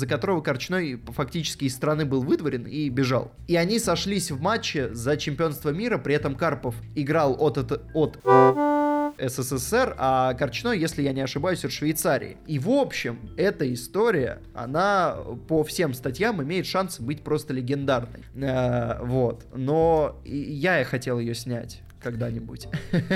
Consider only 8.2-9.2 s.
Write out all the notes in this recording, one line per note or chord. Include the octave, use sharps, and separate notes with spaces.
C3 G4 B4
D4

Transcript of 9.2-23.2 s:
СССР, а Корчной, если я не ошибаюсь, от Швейцарии. И в общем, эта история, она по всем статьям имеет шанс быть просто легендарной. Э, вот. Но я хотел ее снять когда-нибудь.